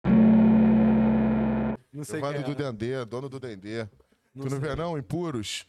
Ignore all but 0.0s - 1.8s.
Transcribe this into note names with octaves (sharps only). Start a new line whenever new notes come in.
C2 F#3 A3